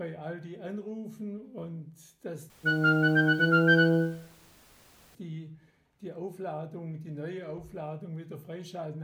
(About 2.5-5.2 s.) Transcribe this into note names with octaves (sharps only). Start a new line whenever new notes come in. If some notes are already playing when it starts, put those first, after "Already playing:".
D#3 F#6
F6
F#6
G6
F#6
E3 F#6
F6
G6
F#6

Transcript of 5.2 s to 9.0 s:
die, die Aufladung, die neue Aufladung wieder freischalten.